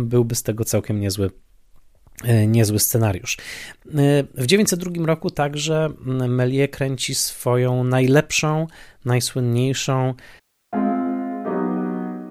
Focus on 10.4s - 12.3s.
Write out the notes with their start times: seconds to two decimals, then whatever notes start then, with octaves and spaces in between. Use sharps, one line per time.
10.73 G#3 C4 F4
11.45 F#3 B3 D#4 G4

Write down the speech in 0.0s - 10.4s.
byłby z tego całkiem niezły e, niezły scenariusz. E, w 1902 roku także Melie kręci swoją najlepszą, najsłynniejszą,